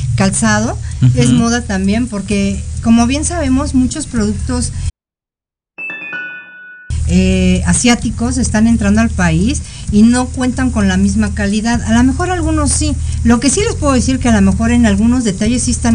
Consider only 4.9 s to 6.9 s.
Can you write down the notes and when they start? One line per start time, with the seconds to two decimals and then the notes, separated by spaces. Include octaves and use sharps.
5.78 E7
5.90 A6
6.01 D#7
6.13 F#6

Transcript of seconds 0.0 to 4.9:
calzado, es moda también, porque como bien sabemos, muchos productos